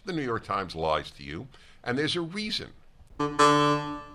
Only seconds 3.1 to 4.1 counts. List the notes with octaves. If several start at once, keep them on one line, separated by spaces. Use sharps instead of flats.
D3
D3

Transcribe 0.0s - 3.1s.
The New York Times lies to you. And there's a reason.